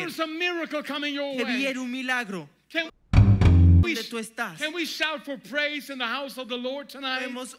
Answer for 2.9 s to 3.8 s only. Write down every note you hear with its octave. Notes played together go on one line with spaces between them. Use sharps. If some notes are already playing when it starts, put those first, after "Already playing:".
A1 G2
F2 D#3